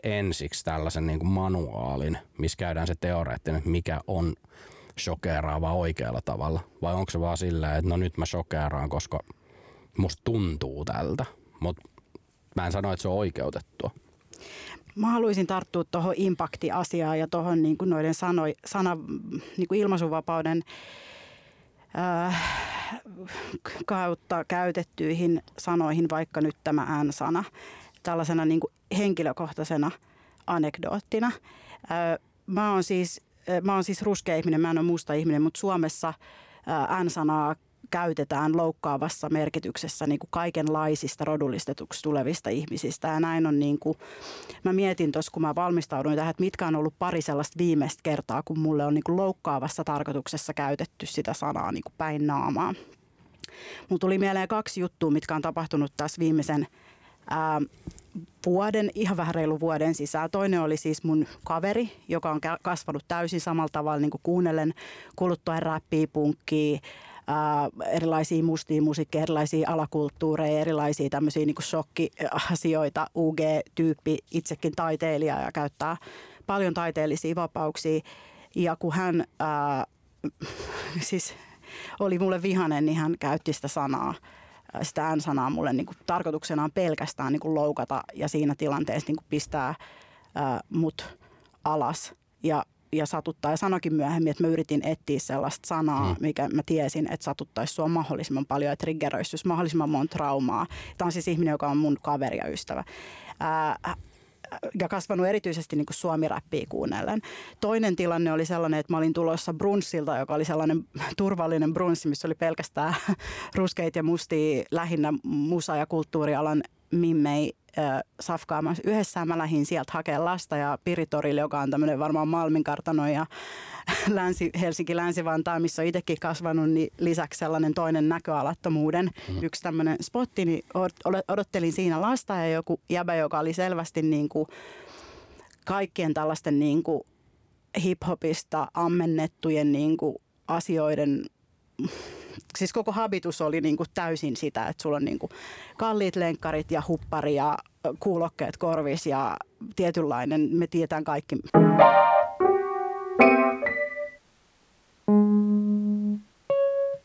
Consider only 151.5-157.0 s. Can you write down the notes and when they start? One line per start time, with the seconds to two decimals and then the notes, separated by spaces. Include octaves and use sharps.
151.54 D3 E3 G#3
151.79 D5 D#5 F5 G5 A#5 C6
152.40 F#4 G4
153.19 B3 C4 G4 E5 C#7 D#7
153.62 D5 B6
155.08 G#3
156.50 C#5